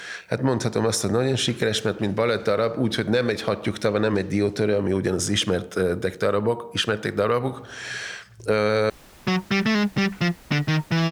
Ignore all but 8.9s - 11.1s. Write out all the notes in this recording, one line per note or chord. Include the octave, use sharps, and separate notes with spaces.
F#3
G3
A3
G#3
G3
F3
D3
D#3
E3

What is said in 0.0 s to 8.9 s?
Hát mondhatom azt, hogy nagyon sikeres, mert mint balett darab, úgyhogy nem egy hattyúktava, nem egy diótörő, ami ugyanaz ismertek darabok, ismertek darabok.